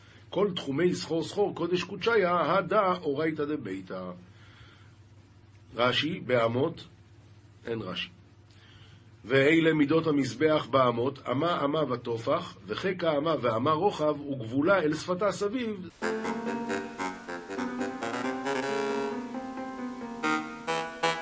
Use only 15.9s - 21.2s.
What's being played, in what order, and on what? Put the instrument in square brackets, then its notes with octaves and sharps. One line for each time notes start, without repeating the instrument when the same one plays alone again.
[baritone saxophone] F2 [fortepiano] A3
[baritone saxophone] F#2 [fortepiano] A#3
[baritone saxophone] G2 [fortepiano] A#3
[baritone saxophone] G2
F#2
F2
G2
[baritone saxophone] F#2 [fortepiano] B3
[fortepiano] B3
[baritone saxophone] G2 [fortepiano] C4
[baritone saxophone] A#2 [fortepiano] C#4
[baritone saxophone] B2
[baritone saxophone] C3 [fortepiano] C4
[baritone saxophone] C#3
C3
C#3
[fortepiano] A3
A#3
B3
C4
C4
B3
A#3
[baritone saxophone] D#3 [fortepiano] A#3
[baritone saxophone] E3
E3